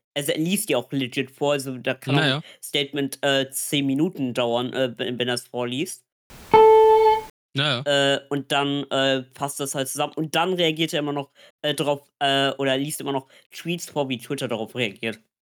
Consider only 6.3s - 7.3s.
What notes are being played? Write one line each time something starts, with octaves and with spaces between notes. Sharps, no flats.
A4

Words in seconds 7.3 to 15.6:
Naja. Äh, und dann äh, passt das halt zusammen. Und dann reagiert er immer noch äh, drauf, äh, oder liest immer noch Tweets vor, wie Twitter darauf reagiert.